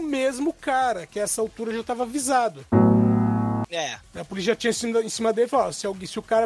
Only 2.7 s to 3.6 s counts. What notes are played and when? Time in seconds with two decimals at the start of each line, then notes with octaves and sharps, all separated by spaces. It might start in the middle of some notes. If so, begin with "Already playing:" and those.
2.72 A1 A2 F#3 B3